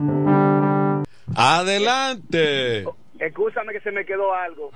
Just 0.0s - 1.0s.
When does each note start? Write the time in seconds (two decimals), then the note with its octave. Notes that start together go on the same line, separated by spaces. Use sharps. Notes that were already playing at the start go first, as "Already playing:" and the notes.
Already playing: D3
0.08 C3
0.26 D3 G3
0.62 G3